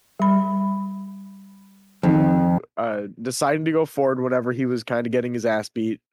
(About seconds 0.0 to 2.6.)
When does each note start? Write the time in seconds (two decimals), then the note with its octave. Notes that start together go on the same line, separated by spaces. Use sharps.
0.20 G3 B5
2.03 F2 D#3 D#4